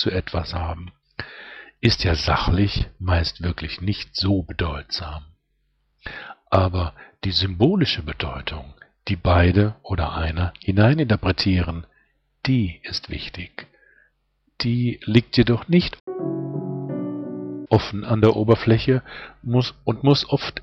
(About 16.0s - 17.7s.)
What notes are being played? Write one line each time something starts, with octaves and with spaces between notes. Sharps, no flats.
F#4
C#3 F#3 E4
C#3 F#3
B2 F#3 D4
B2 F#3 D4